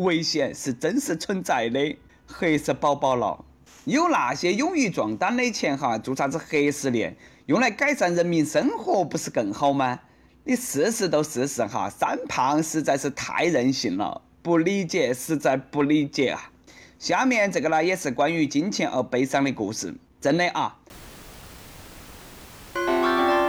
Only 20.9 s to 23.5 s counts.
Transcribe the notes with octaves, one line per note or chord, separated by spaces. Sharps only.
F4 C#5 C6 F#6
C4 F4 G4 E5 F#5 A5
C#6 D6 E6 F6 G6 A6
C#4 F4 D5 G5 C#6 D6
D5 A5 C6